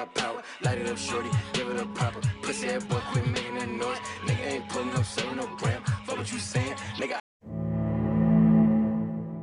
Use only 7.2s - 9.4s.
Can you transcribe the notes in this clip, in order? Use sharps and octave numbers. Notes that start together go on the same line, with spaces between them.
D2 A2 E3